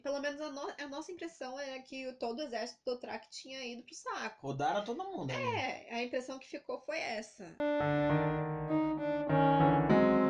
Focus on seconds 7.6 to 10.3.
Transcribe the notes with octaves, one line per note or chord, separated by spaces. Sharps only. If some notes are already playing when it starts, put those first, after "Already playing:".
Already playing: D4
D3
D#3
D#4
D4
D#3 C#4
D3 E3
F#3 G#3 C4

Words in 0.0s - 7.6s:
Pelo menos a, no- a nossa impressão é que todo o exército do Dothraki tinha ido pro saco. Rodaram todo mundo. É, a impressão que ficou foi essa.